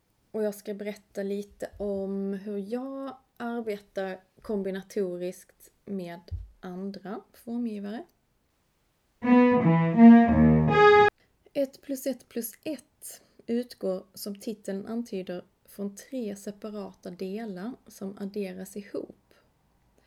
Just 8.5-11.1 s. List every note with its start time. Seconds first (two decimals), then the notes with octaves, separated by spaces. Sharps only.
9.25 B3
9.64 E3
9.98 A#3
10.33 D#2
10.72 G#4